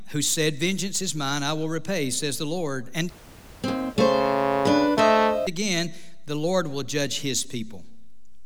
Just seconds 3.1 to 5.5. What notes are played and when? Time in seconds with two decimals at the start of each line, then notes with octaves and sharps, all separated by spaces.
3.64 D#2 C4
3.98 C#3 A3 C5
4.65 D4 B4
4.98 A3 C5 D#5 E5